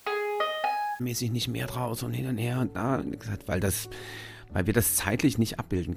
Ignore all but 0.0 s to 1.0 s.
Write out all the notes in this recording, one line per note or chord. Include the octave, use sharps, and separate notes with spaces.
G#4
D#5
G#5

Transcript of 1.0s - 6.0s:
mäßig nicht mehr draus und hin und her und da? Und gesagt, weil das weil wir das zeitlich nicht abbilden.